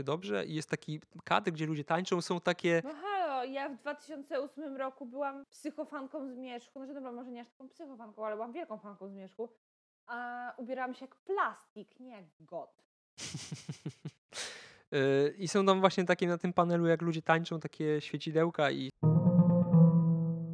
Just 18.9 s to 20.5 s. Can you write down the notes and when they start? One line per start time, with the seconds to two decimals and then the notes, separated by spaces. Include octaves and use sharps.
19.03 A#2 D#3
19.15 F3
19.26 F3
19.39 F3
19.49 F3
19.62 F3
19.73 E3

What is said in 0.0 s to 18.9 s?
dobrze i jest taki kadr, gdzie ludzie tańczą, są takie... No halo, ja w 2008 roku byłam psychofanką Zmierzchu. Znaczy dobra, może nie aż taką psychofanką, ale byłam wielką fanką Zmierzchu. A ubierałam się jak plastik, nie jak god. Yy, I są tam właśnie takie na tym panelu, jak ludzie tańczą, takie świecidełka i